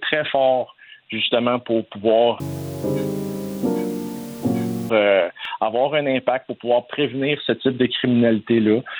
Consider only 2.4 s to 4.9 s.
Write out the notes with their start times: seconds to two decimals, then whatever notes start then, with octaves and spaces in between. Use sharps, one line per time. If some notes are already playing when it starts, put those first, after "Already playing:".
Already playing: F#2 C#3 E3
2.83 D3 G3 C4 D#4 G#4
3.63 F#3 A#3 D4 F4 A#4
4.43 A#2 F#3 A#3 C#4 F4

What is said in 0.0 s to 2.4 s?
très fort justement pour pouvoir